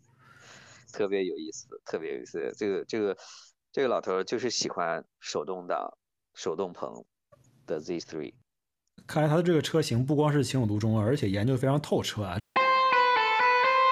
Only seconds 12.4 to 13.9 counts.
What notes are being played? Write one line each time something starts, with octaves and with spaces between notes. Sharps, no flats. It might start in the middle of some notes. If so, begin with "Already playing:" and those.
C5
B4
A4
B4
C5